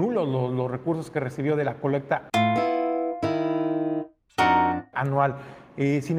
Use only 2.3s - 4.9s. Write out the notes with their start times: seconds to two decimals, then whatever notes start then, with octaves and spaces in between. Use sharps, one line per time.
2.34 A2 F4
2.56 B3 E4
3.23 D#3 E4
4.38 F2 D4 D#4 F#4 A#4 F#5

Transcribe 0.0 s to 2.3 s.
nulos los, recursos que recibió de la colecta